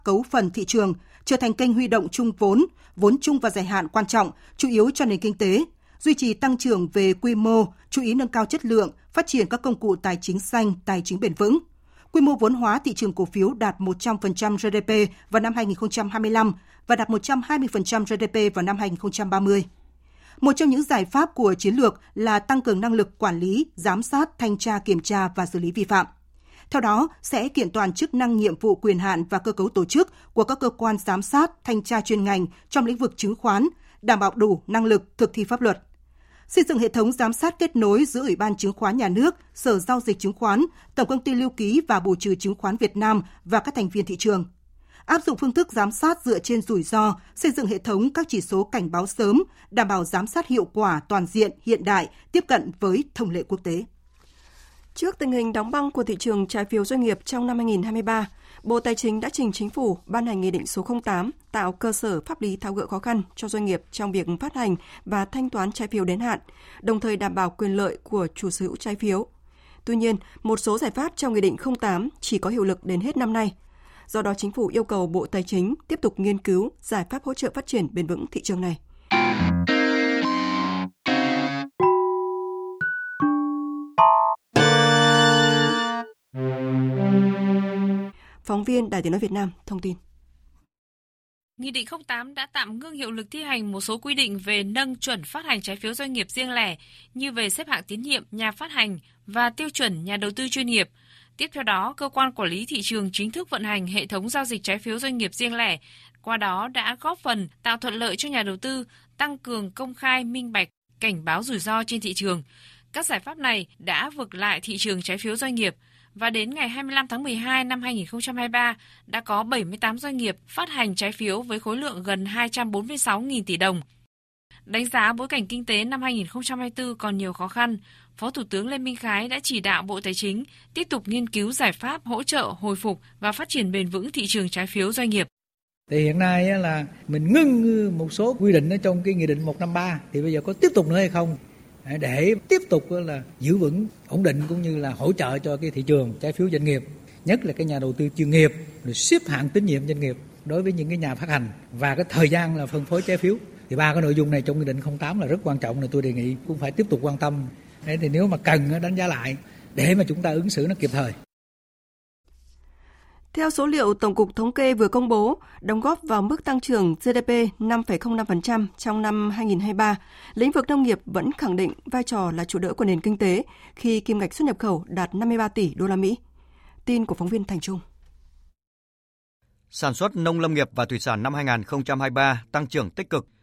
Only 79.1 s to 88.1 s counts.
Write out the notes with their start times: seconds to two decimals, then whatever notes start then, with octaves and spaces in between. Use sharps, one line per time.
79.12 G#2 B2 F4 G5
79.39 F2
79.69 A#3 C4 D#4
80.22 F#2 C6
81.07 C4 C#4 D#4 F#4 F5
81.80 F#4 G5 B5
82.81 F#6
83.20 D4 C#6
83.98 E5 A5 A#5 C6 C#6 D#6
84.56 D3 A#3 F#6 A6
86.33 C3
86.93 G3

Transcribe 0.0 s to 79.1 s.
cấu phần thị trường, trở thành kênh huy động chung vốn, vốn chung và dài hạn quan trọng, chủ yếu cho nền kinh tế, duy trì tăng trưởng về quy mô, chú ý nâng cao chất lượng, phát triển các công cụ tài chính xanh, tài chính bền vững. Quy mô vốn hóa thị trường cổ phiếu đạt 100% GDP vào năm 2025 và đạt 120% GDP vào năm 2030. Một trong những giải pháp của chiến lược là tăng cường năng lực quản lý, giám sát, thanh tra, kiểm tra và xử lý vi phạm. Theo đó, sẽ kiện toàn chức năng nhiệm vụ quyền hạn và cơ cấu tổ chức của các cơ quan giám sát, thanh tra chuyên ngành trong lĩnh vực chứng khoán, đảm bảo đủ năng lực thực thi pháp luật. Xây dựng hệ thống giám sát kết nối giữa Ủy ban Chứng khoán Nhà nước, Sở Giao dịch Chứng khoán, Tổng công ty Lưu ký và Bù trừ Chứng khoán Việt Nam và các thành viên thị trường áp dụng phương thức giám sát dựa trên rủi ro, xây dựng hệ thống các chỉ số cảnh báo sớm, đảm bảo giám sát hiệu quả toàn diện, hiện đại, tiếp cận với thông lệ quốc tế. Trước tình hình đóng băng của thị trường trái phiếu doanh nghiệp trong năm 2023, Bộ Tài chính đã trình chính phủ ban hành Nghị định số 08 tạo cơ sở pháp lý tháo gỡ khó khăn cho doanh nghiệp trong việc phát hành và thanh toán trái phiếu đến hạn, đồng thời đảm bảo quyền lợi của chủ sở hữu trái phiếu. Tuy nhiên, một số giải pháp trong Nghị định 08 chỉ có hiệu lực đến hết năm nay. Do đó, chính phủ yêu cầu Bộ Tài chính tiếp tục nghiên cứu giải pháp hỗ trợ phát triển bền vững thị trường này.